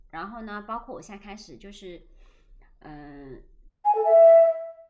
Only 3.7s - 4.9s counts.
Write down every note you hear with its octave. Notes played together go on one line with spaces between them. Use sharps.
G#5
A4
E5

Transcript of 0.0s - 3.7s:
然后呢，包括我现在开始就是，嗯，